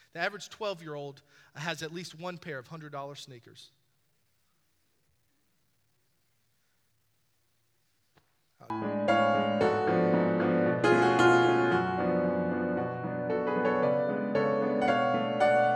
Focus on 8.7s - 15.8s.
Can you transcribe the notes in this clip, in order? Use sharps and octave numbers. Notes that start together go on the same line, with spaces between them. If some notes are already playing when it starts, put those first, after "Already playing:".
Already playing: A2 G#5 B5
G#3 D4
A2 C#5 F5
G#3 D4
G#2 F#4 A4
F3 B3 D4
G#2
F3 B3 D4
B2
F4 G#4
A3 C#4
F#4
B2 F4
A3 C#4
F#2 F#4
F3 B3 D4
F#2
F3 B3 D4
B2 F#4
F#3 B3 D4
B2 F#4 A4
G#4 B4
F#3 B3 D4
A4 C#5
C#3 B4 D5
G#3 B3 D4
C#3 A4 C#5
G#3 B3 D4
F#5
B2 C#5 F5
A3 D4
B2 D5 F#5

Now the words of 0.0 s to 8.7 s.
The average 12 year old has at least one pair of $100 sneakers. I'll